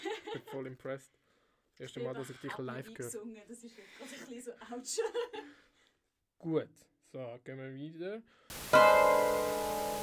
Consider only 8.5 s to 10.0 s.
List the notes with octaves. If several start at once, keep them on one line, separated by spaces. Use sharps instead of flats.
D3 G#3 B4 C5 D#5 F6